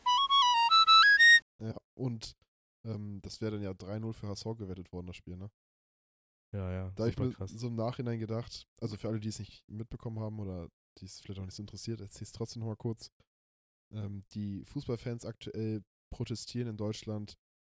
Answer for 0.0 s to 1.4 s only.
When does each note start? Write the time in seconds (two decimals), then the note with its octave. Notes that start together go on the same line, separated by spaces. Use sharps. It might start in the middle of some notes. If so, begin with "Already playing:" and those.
0.06 B5
0.18 C#6
0.29 C#6
0.42 B5
0.54 A#5
0.70 E6
0.87 E6
1.03 G#6
1.19 A#6